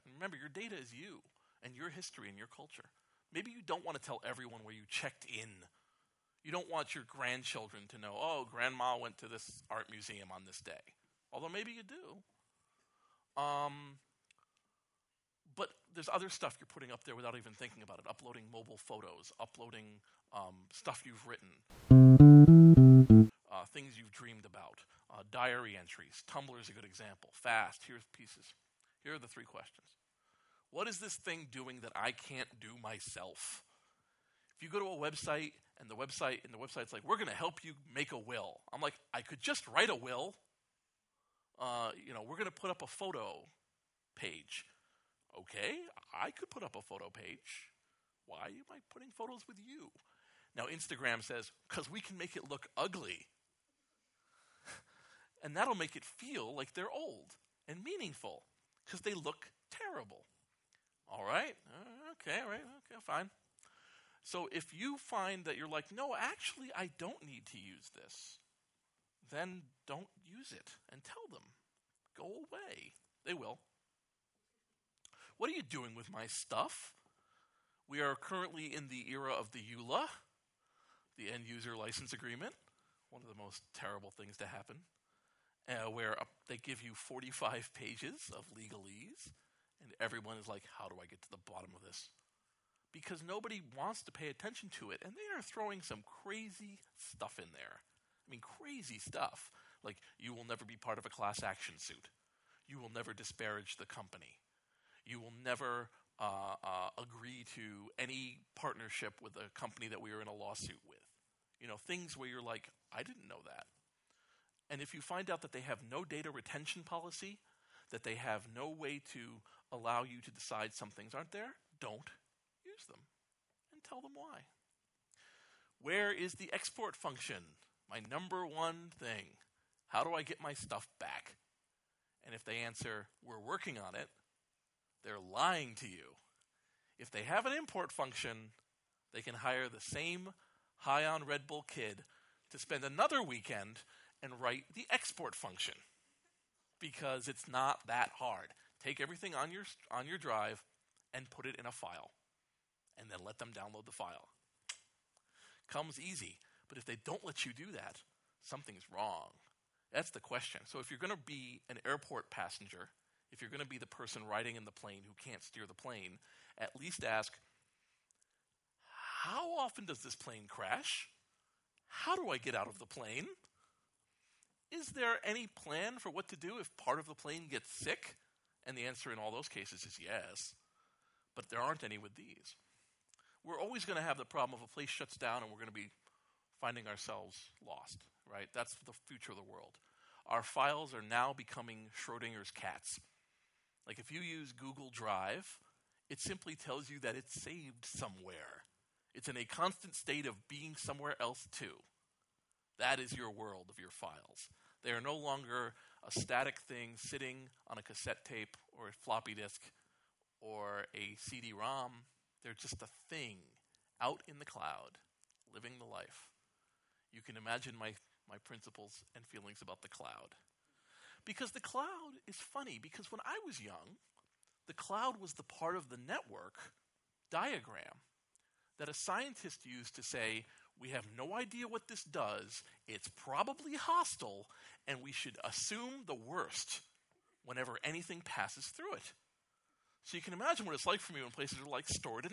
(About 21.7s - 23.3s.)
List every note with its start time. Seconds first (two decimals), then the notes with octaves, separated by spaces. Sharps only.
21.91 C3
22.20 D3
22.48 E3
22.77 C3
23.10 A2